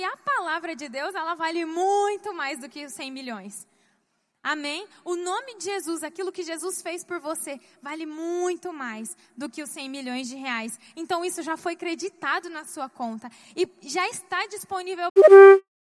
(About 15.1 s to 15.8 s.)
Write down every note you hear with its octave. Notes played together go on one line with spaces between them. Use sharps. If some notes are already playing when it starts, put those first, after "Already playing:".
G4
D#5
G4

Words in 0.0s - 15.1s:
a palavra de Deus, ela vale muito mais do que os 100 milhões. Amém? O nome de Jesus, aquilo que Jesus fez por você, vale muito mais do que os 100 milhões de reais. Então isso já foi creditado na sua conta e já está disponível